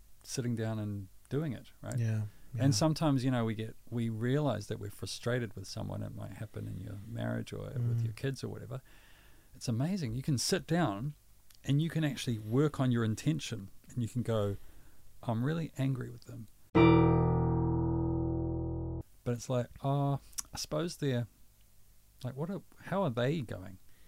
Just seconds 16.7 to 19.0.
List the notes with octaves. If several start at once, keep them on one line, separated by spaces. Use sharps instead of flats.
E1 E4 A#5 D6